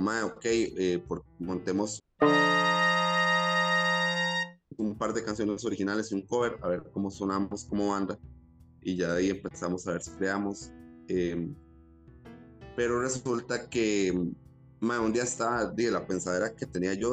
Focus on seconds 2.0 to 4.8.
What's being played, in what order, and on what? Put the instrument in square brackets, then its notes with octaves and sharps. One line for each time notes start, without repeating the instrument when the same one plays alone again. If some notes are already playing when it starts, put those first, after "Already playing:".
[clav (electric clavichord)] D3 [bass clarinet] F3 [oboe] D#5 [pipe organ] A#5